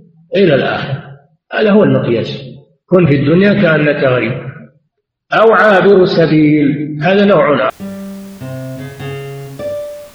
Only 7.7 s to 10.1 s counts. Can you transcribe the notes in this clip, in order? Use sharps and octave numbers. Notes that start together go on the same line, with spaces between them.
G3
C3
C#3
C#3
D5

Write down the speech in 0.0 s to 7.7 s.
إلى الآخرة. هذا هو المقياس. كن في الدنيا كأنك غريب. أو عابر سبيل هذا نوع